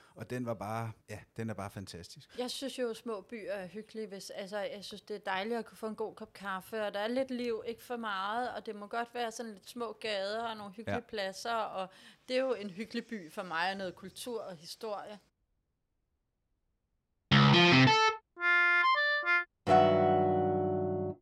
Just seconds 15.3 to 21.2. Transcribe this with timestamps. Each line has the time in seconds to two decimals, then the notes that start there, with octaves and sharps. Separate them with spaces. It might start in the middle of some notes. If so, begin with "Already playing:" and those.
17.32 C#2
17.53 F3
17.71 C3
17.87 A4
18.39 F4
18.83 C6
18.96 D5
19.25 F4
19.67 G2 D#3 F#3 E5 F#5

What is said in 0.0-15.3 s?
Og den var bare, ja, den er bare fantastisk. Jeg synes jo, at små byer er hyggelige. Hvis, altså, jeg synes, det er dejligt at kunne få en god kop kaffe, og der er lidt liv, ikke for meget, og det må godt være sådan lidt små gader og nogle hyggelige Ja. pladser, og det er jo en hyggelig by for mig, og noget kultur og historie.